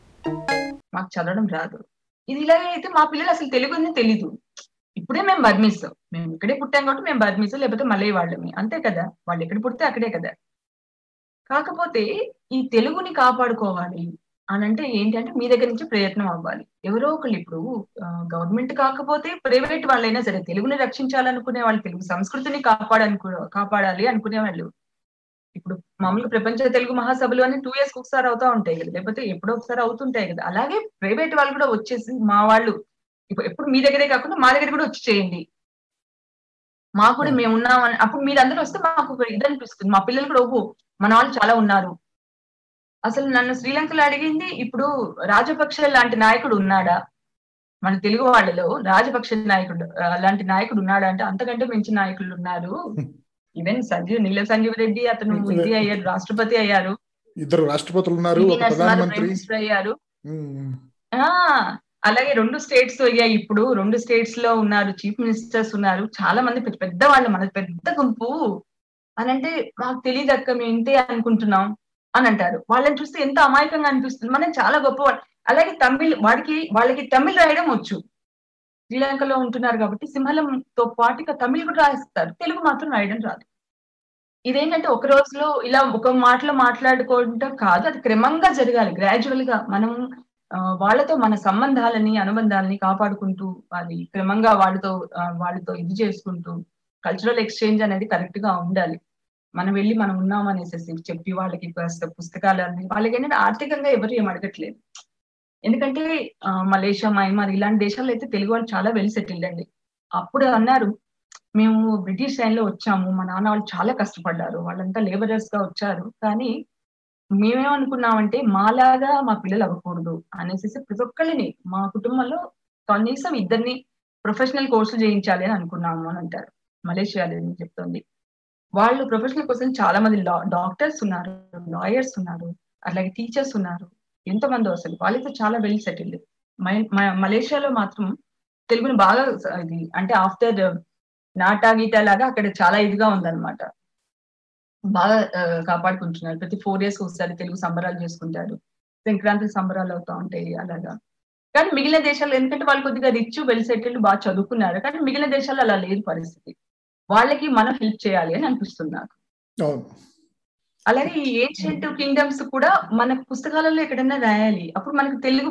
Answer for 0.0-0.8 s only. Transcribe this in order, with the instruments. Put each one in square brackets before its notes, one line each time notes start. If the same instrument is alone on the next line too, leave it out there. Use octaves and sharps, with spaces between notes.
[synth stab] D#3 E4 A#5
[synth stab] D#3 C#4 [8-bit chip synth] G#5 C7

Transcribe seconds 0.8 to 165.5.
మాకు చదవడం రాదు. ఇది ఇలాగే అయితే మా పిల్లలు అసలు తెలుగు తెలీదు? ఇప్పుడే మేము బర్మీస్. మేము ఇక్కడే పుట్టాం కాబట్టి మేము బర్మీస్ లేకపోతే మళ్ళీ వాళ్ళమే. అంతే కదా? వాళ్ళు ఎక్కడ పుడితే అక్కడే కదా? కాకపోతే ఈ తెలుగుని కాపాడుకోవాలి అని అంటే ఏంటంటే మీ దగ్గర నుంచి ప్రయత్నం అవ్వాలి. ఎవరో ఒకళ్ళు ఇప్పుడు గవర్నమెంట్ కాకపోతే ప్రైవేట్ వాళ్ళైనా సరే తెలుగుని రక్షించాలనుకునే వాళ్ళు తెలుగు సంస్కృతిని కాపాడనుకో కాపాడాలి అనుకునే వాళ్ళు ఇప్పుడు మామూలుగా ప్రపంచ తెలుగు మహాసభలు అని టూ ఇయర్స్ ఒకసారి అవుతా ఉంటాయి కదా. లేకపోతే ఎప్పుడో ఒకసారి అవుతుంటాయి కదా. అలాగే ప్రైవేట్ వాళ్ళు కూడా వచ్చేసి మా వాళ్ళు ఇప్పుడు ఎప్పుడు మీ దగ్గరే కాకుండా మా దగ్గర కూడా వచ్చి చేయండి. మాకు కూడా మేము ఉన్నామని అప్పుడు మీరందరూ వస్తే మాకు ఒక ఇది అనిపిస్తుంది. మా పిల్లలు కూడా ఓహో మన వాళ్ళు చాలా ఉన్నారు. అసలు నన్ను శ్రీలంకలో అడిగింది ఇప్పుడు రాజపక్ష లాంటి నాయకుడు ఉన్నాడా? మన తెలుగు వాళ్ళలో రాజపక్ష నాయకుడు అలాంటి నాయకుడు ఉన్నాడా అంటే అంతకంటే మించిన నాయకులు ఉన్నారు. ఈవెన్ సంజీవ్ నీల సంజీవ్ రెడ్డి అతను ఇది అయ్యారు రాష్ట్రపతి అయ్యారు. ఇద్దరు రాష్ట్రపతులు ఉన్నారు ప్రధానమంత్రి. అయ్యారు. అలాగే రెండు స్టేట్స్ అయ్యాయి ఇప్పుడు. రెండు స్టేట్స్లో ఉన్నారు చీఫ్ మినిస్టర్స్ ఉన్నారు. చాలా మంది పెద్ద పెద్ద వాళ్ళు మన పెద్ద గుంపు. అని అంటే మాకు తెలియదు అక్క మేము ఇంతే అనుకుంటున్నాం అని అంటారు. వాళ్ళని చూస్తే ఎంత అమాయకంగా అనిపిస్తుంది. మనం చాలా గొప్పవాళ్ళు. అలాగే తమిళ్ వాడికి వాళ్ళకి తమిళ్ రాయడం వచ్చు. శ్రీలంకలో ఉంటున్నారు కాబట్టి సింహలంతో పాటుగా తమిళ్ కూడా రాస్తారు తెలుగు మాత్రం రాయడం రాదు. ఇదేంటంటే ఒక రోజులో ఇలా ఒక మాటలో మాట్లాడుకోవడం కాదు అది క్రమంగా జరగాలి. గ్రాడ్యువల్గా మనం వాళ్ళతో మన సంబంధాలని అనుబంధాలని కాపాడుకుంటూ అది క్రమంగా వాళ్ళతో వాళ్ళతో ఇది చేసుకుంటూ కల్చరల్ ఎక్స్చేంజ్ అనేది కరెక్ట్గా ఉండాలి. మనం వెళ్ళి మనం ఉన్నాం అనేసి చెప్పి వాళ్ళకి పుస్తకాలు అన్ని వాళ్ళకి ఏంటంటే ఆర్థికంగా ఎవరు ఏం అడగట్లేదు. ఎందుకంటే మలేషియా మయన్మార్ ఇలాంటి దేశాల్లో అయితే తెలుగు వాళ్ళు చాలా వెల్ సెటిల్డ్ అండి. అప్పుడు అన్నారు మేము బ్రిటిష్ టైంలో వచ్చాము మా నాన్న వాళ్ళు చాలా కష్టపడ్డారు వాళ్ళంతా లేబరర్స్గా వచ్చారు కానీ మేమేమనుకున్నామంటే మాలాగా మా పిల్లలు అవ్వకూడదు అనేసి ప్రతి ఒక్కళ్ళని మా కుటుంబంలో కనీసం ఇద్దరిని ప్రొఫెషనల్ కోర్సులు చేయించాలి అని అనుకున్నాము అని అంటారు. మలేషియాలో చెప్తుంది? వాళ్ళు ప్రొఫెషనల్ కోసం చాలా మంది డాక్టర్స్ ఉన్నారు లాయర్స్ ఉన్నారు అలాగే టీచర్స్ ఉన్నారు ఎంతమందో అసలు. వాళ్ళైతే చాలా వెల్ సెటిల్డ్ మలేషియాలో మాత్రం తెలుగుని బాగా ఇది అంటే ఆఫ్టర్ నాటా గీతా లాగా అక్కడ చాలా ఇదిగా ఉందన్నమాట. బాగా కాపాడుకుంటున్నారు. ప్రతి ఫోర్ ఇయర్స్ ఒకసారి తెలుగు సంబరాలు చేసుకుంటారు. సంక్రాంతి సంబరాలు అవుతా ఉంటాయి అలాగా. కానీ మిగిలిన దేశాలు ఎందుకంటే వాళ్ళు కొద్దిగా రిచ్ వెల్ సెటిల్డ్ బాగా చదువుకున్నారు. కానీ మిగిలిన దేశాల్లో అలా లేదు పరిస్థితి. వాళ్ళకి మనం హెల్ప్ చేయాలి అని అనిపిస్తుంది నాకు. అలాగే ఈ ఏన్షియంట్ కింగ్డమ్స్ కూడా మన పుస్తకాలలో ఎక్కడైనా రాయాలి. అప్పుడు మనకు తెలుగు